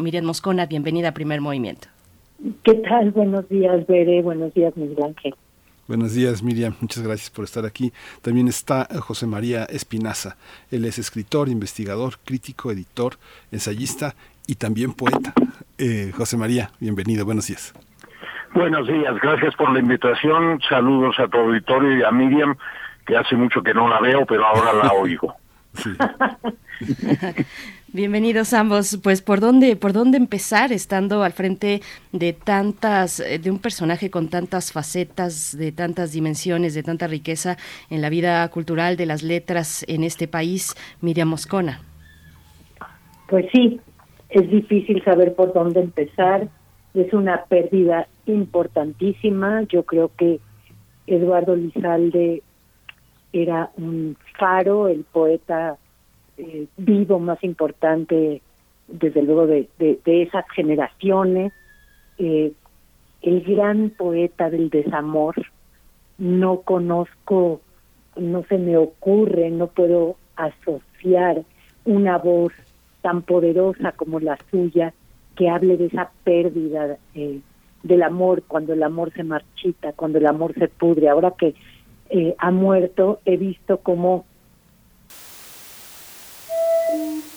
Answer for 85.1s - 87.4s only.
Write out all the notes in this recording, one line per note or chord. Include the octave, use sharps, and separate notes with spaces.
E5
D#4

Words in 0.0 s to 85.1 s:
Miriam Moscona, bienvenida a Primer Movimiento. ¿Qué tal? Buenos días, Bere. Buenos días, Miguel Ángel. Buenos días, Miriam. Muchas gracias por estar aquí. También está José María Espinaza. Él es escritor, investigador, crítico, editor, ensayista y también poeta. Eh, José María, bienvenido. Buenos días. Buenos días. Gracias por la invitación. Saludos a tu auditorio y a Miriam, que hace mucho que no la veo, pero ahora la oigo. Bienvenidos ambos. Pues por dónde, por dónde empezar estando al frente de tantas, eh, de un personaje con tantas facetas, de tantas dimensiones, de tanta riqueza en la vida cultural de las letras en este país, Miriam Moscona. Pues sí, es difícil saber por dónde empezar. Es una pérdida importantísima. Yo creo que Eduardo Lizalde era un faro, el poeta eh, vivo más importante, desde luego, de, de, esas generaciones. Eh, el gran poeta del desamor, no conozco, no se me ocurre, no puedo asociar una voz tan poderosa como la suya que hable de esa pérdida eh, del amor, cuando el amor se marchita, cuando el amor se pudre. Ahora que eh, ha muerto, he visto cómo